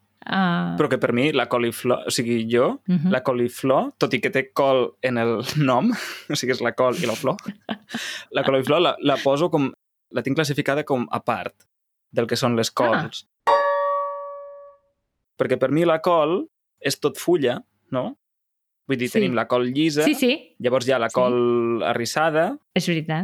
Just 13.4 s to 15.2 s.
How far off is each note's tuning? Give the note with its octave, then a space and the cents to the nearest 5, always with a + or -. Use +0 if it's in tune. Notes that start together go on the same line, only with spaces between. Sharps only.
C#5 +45 A#5 +0